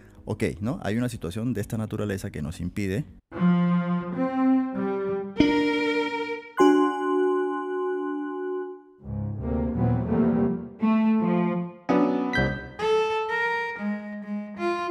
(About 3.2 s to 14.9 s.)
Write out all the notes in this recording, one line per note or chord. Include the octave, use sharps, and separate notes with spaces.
F3
C4
G3
D4 A#4
D4 F#4 G#5 C6 F#6
C#2 G#2
D2 C3 A#3
D#2 A#2 E3 F#3 B3 C4
E2 C3 F3 G3 A3 A#3
A3
F3
F#3 B3 C#4 D4
C2 G6 B6
A4
A#4
G#3
G#3
F4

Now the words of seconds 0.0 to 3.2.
ok, ¿no? Hay una situación de esta naturaleza que nos impide,